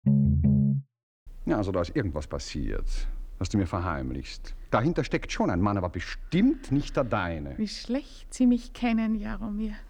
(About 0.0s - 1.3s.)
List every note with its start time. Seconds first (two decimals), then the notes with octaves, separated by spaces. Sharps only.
0.06 C#3 G#3
0.25 E2
0.44 C#3 G#3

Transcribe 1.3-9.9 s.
Ja, also da ist irgendwas passiert, was du mir verheimlichst. Dahinter steckt schon ein Mann, aber bestimmt nicht der deine. Wie schlecht Sie mich kennen, Jaromir.